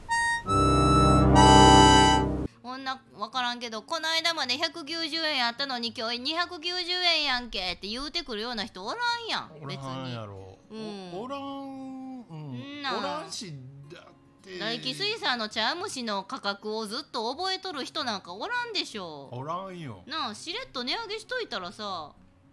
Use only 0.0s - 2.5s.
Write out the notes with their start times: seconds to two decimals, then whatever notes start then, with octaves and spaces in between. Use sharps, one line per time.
0.10 A#5
0.48 C2 G2 D#3 E6
1.36 A4 G5 B5